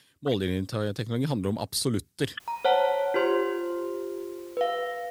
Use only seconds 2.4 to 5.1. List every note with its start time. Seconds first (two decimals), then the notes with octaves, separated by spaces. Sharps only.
2.48 A#5
2.65 C5 C#5 F#5 A5
3.14 F4 G4 C5 C6
4.57 B4 F5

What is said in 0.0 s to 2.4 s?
mållinjeteknologi handler om absolutter.